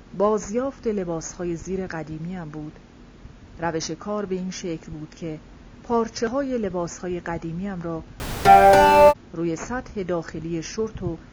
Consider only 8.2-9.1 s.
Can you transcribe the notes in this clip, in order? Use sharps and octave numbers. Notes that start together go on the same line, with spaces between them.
G3 F5 G5
D4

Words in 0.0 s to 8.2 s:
بازیافت لباس های زیر قدیمی هم بود. روش کار به این شکل بود که پارچه های لباس های قدیمیم را